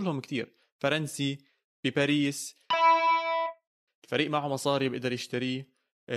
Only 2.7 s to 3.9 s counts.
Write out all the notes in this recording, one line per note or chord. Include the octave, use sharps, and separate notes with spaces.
E5 B5